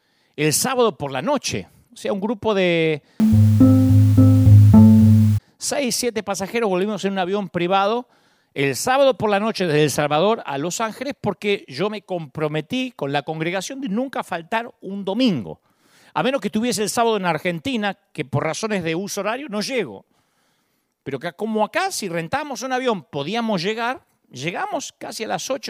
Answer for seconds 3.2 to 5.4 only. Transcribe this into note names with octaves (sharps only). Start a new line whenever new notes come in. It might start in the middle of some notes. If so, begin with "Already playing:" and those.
Already playing: A3
G#2
G#2 C4
G#2
G#2 C4
G#2
G#2 A3
G#2